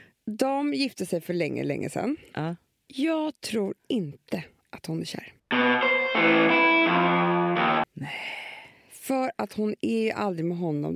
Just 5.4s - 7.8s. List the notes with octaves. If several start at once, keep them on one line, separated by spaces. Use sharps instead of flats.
B2
C5
E3 A3
E4
F2
D#2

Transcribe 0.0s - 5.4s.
de gifte sig för länge, länge sedan. Ja. Jag tror inte att hon är kär.